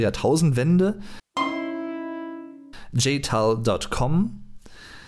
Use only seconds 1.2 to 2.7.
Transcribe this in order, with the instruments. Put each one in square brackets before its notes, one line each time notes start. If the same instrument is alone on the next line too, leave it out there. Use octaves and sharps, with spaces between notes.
[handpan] C#4 D#4 [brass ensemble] E4 [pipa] C6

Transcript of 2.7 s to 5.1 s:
jtal.com.